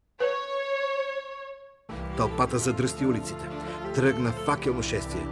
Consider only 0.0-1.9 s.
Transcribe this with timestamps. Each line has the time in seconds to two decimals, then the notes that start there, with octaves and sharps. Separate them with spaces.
0.20 B4 C#5